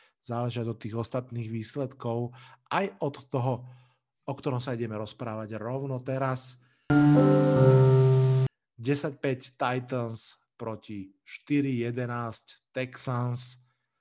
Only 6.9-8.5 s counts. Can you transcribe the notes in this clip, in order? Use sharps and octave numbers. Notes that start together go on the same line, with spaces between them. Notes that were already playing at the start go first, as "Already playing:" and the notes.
Already playing: D3 F6
G3 C4
C3